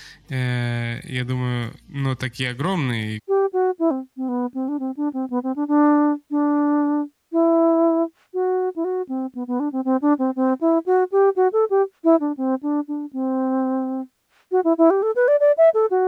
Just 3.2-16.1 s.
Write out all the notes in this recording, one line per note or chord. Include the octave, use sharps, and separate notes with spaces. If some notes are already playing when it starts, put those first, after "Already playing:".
G4
F#4
E4
C4
C4
B3
C4
D4
C4
D4
C4
B3
C4
D4
D4
D4
E4
F#4
E4
F#4
C4
B3
B3
D4
C4
C4
D4
C4
C4
E4
F#4
G4
F#4
A4
G4
E4
D4
C4
D4
D4
C4
F#4
E4
E4
G4
A4
B4
D5
D5
E5
A4
F#4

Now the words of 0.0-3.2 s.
Э, я думаю, ну, такие огромные,